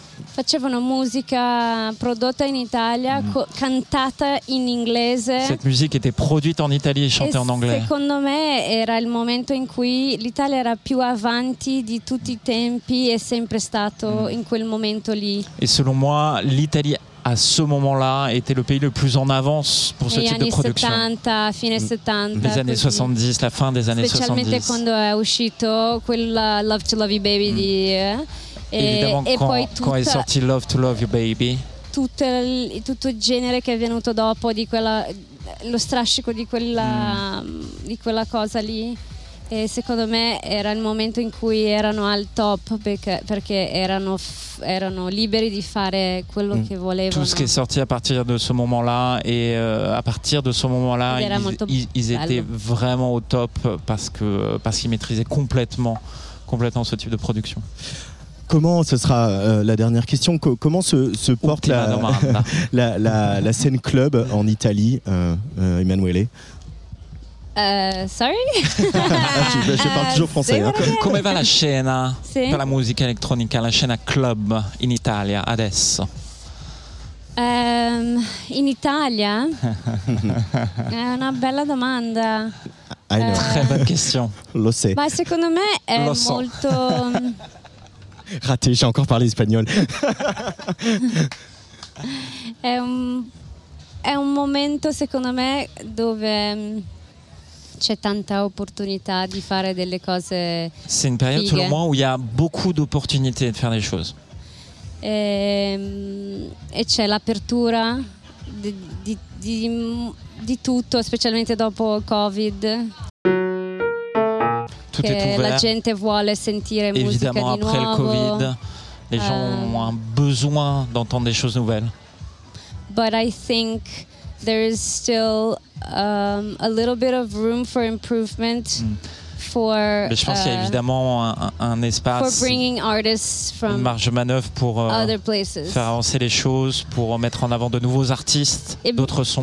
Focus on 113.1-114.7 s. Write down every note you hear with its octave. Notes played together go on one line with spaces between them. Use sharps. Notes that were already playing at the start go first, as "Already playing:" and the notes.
F#3
A#4
A3
A#2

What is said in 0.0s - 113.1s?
Facevano musica prodotta in Italia, Mm. co- cantata in inglese. Cette musique était produite en Italie et chantée E en anglais. secondo me era il momento in cui l'Italia era più avanti di tutti i tempi, è sempre Mm. stato in quel momento lì. Et selon moi, l'Italie à ce moment-là était le pays le plus en avance pour ce type de production. 70, fine 70. Les années così. 70, la fin des années Specialmente 70. quando è uscito quella Love to Love You Baby di... eh, e, Évidemment, e quand, poi quand est sorti Love to Love You Baby, tutto il, tutto il genere che è venuto dopo di quella, lo strascico di quella, di quella cosa lì e secondo me era il momento in cui erano al top perché, perché erano, f- erano liberi di fare quello Mm. che volevano tout ce qui est sorti à partir de ce moment-là, et euh, à partir de ce moment-là, ils, molto ils- ils étaient vraiment au top parce que parce qu'ils maîtrisaient complètement complètement ce type de production. Comment, ce sera euh, la dernière question, co- comment se, se porte Ultima la, domanda. la, la- la scène club en Italie, euh, euh, Emanuele? Eh, sorry? Je parle toujours français. hein. Come va la scena Sì. per la musica elettronica, la scena club in Italia adesso? Ehm, in Italia? È una bella domanda I know, Très bonne question. lo sais. ma secondo me è Lo so. molto Raté, j'ai encore parlé espagnol. È un, è un momento, secondo me, dove mm, c'è tanta opportunità di fare delle cose C'est une période, Figue. selon moi, où il y a beaucoup d'opportunités de faire des choses. ehm, e, c'è l'apertura di, di- di- di tutto, specialmente dopo il Covid,